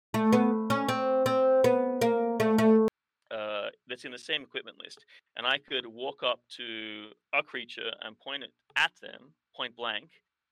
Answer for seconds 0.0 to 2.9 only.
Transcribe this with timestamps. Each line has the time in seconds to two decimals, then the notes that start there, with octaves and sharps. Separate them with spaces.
0.14 A3
0.33 B3
0.70 C#4
0.89 C4
1.26 C4
1.64 B3
2.01 A#3
2.40 A3
2.58 A3